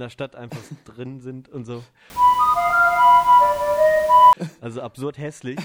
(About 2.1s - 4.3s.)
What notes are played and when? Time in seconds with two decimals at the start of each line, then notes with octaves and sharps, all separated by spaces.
2.17 B5
2.39 D#6
2.55 F5
2.72 F6
2.85 F5
2.98 B5
3.28 B5
3.40 D5
3.58 D5
3.77 D#5
4.08 B5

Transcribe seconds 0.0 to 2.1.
der Stadt einfach drin sind und so.